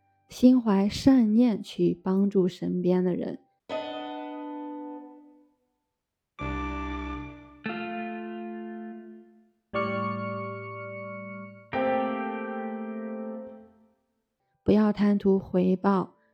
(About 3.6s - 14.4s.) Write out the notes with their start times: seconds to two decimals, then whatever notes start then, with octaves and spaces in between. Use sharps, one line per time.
3.69 B3 D4 D#5
6.39 C2 D4 D6
7.66 A3 F4
9.73 A2 G3 D5 C#6 F6 C#7
11.73 A3 A#3 C4 G4 G5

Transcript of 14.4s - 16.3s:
不要贪图回报。